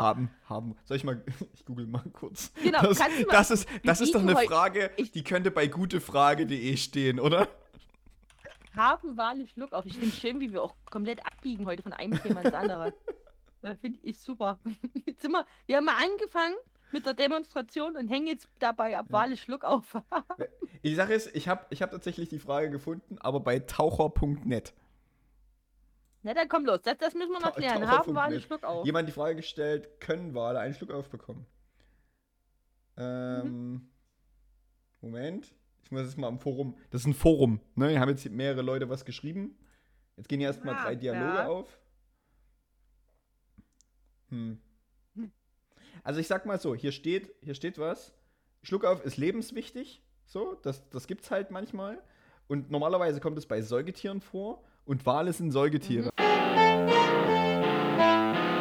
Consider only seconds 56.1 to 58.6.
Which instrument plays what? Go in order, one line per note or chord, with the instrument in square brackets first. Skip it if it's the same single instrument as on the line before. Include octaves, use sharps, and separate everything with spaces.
[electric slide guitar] F#3 B3 D4 G4 [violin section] G#4
[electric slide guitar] F2 [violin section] A4
[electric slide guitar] D3 F3 G#3 [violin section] A#4
[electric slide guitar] F2 [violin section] A4
[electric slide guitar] D3 F3 G#3
[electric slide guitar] A2 [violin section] E4
[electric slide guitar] F3 G#3 B3 D#4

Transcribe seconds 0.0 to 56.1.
Haben, haben. Soll ich mal, ich google mal kurz. Genau, das, kannst du mal- das ist, das ist doch eine Frage, ich- die könnte bei gutefrage.de stehen, oder? Haben Wale Schluck auf? Ich finde es schön, wie wir auch komplett abbiegen heute von einem Thema ins andere. Das finde ich super. Jetzt sind wir, wir haben mal angefangen mit der Demonstration und hängen jetzt dabei, ob Wale Schluck auf haben. Die Sache ist, ich habe ich hab tatsächlich die Frage gefunden, aber bei taucher.net. Na, dann komm los. Das, das müssen wir noch Ta- klären. Haben Wale. Schluck auf? Jemand die Frage gestellt, können Wale einen Schluck aufbekommen? Ähm, Moment. Ich muss jetzt mal am Forum. Das ist ein Forum, ne? Hier haben jetzt mehrere Leute was geschrieben. Jetzt gehen hier erstmal Ah, drei Dialoge ja. auf. Hm. Also ich sag mal so, hier steht, hier steht was. Schluckauf ist lebenswichtig. So, das, das gibt's halt manchmal. Und normalerweise kommt es bei Säugetieren vor. Und Wale sind Säugetiere.